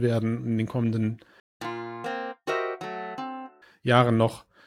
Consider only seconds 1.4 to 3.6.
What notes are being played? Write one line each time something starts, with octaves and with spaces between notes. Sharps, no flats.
A#2 F4
A#3 C4
F#4 G4 A#4 C5 D#5 E5
F#3 A3
C4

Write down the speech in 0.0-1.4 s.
werden in den kommenden